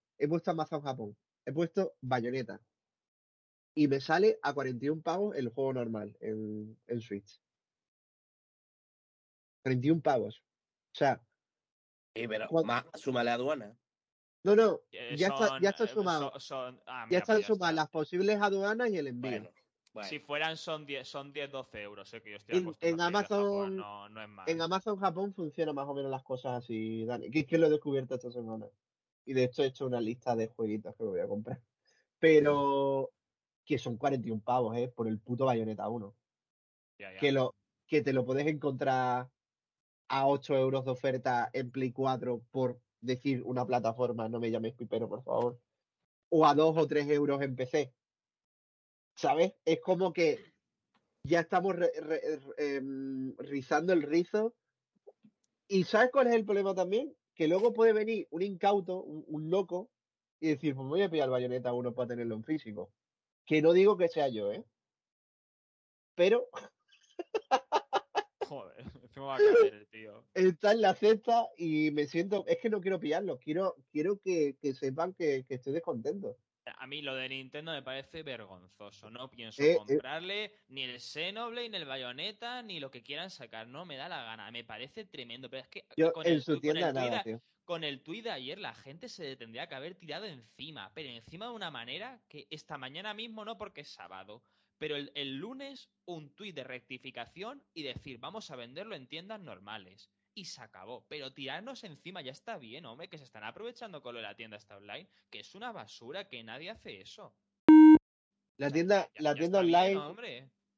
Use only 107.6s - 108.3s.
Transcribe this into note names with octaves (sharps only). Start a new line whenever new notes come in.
D#4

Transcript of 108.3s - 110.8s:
La tienda, la tienda online.